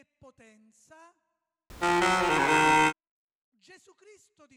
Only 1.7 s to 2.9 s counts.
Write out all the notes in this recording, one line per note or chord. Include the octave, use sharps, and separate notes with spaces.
F3
F#3
F3
D#3
C#3
D#3